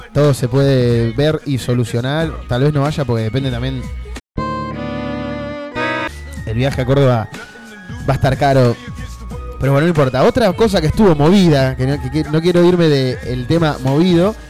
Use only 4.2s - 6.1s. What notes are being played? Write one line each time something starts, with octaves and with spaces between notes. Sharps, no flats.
D2 A2 D#3 C5
B3 D4
B2 D#4 E4 B4 C#5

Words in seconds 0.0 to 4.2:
todo se puede ver y solucionar. Tal vez no vaya porque depende también